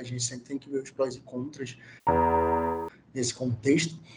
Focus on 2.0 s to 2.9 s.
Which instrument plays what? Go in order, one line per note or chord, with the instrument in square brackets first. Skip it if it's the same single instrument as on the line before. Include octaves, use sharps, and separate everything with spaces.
[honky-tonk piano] E2 A#5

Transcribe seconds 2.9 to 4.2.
nesse contexto.